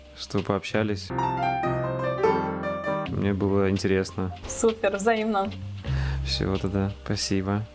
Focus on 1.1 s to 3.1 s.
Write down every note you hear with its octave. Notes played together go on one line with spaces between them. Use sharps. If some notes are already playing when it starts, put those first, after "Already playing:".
Already playing: C2 C3 F3
A#5
A5
F5
G5
C2 C3 F3 D#5
C5
C5
D5
G4
F2 D#3 G3 A4
D5
D#3 G3 D5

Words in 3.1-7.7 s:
Мне было интересно. Супер, взаимно. Все, тогда спасибо.